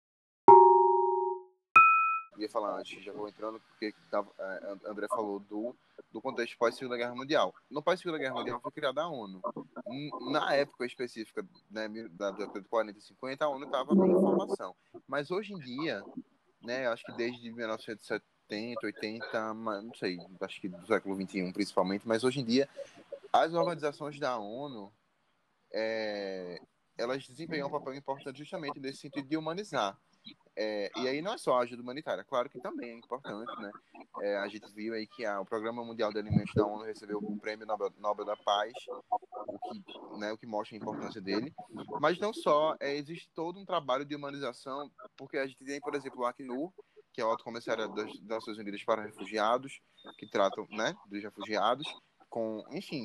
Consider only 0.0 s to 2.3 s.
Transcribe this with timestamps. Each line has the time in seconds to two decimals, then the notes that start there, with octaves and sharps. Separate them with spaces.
0.48 F#4 G4 G#5 A#5
1.76 E6 D#7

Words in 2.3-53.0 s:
ia falar antes, já vou entrando, porque tava, é, André falou do, do contexto pós-Segunda Guerra Mundial. No pós-Segunda Guerra Mundial foi criada a ONU. Na época específica, né, da década de 40 e 50, a ONU estava em formação. Mas hoje em dia, né, acho que desde 1970, 80, não sei, acho que do século 21 principalmente, mas hoje em dia, as organizações da ONU, é, elas desempenham um papel importante justamente nesse sentido de humanizar. É, e aí não é só a ajuda humanitária, claro que também é importante, né? É, a gente viu aí que a, o Programa Mundial de Alimentos da ONU recebeu o Prêmio Nobel, Nobel da Paz, o que, né, o que mostra a importância dele. Mas não só, é, existe todo um trabalho de humanização, porque a gente tem, por exemplo, o Acnur, que é o Alto Comissário das, Nações Unidas para Refugiados, que tratam né, dos refugiados, com, enfim,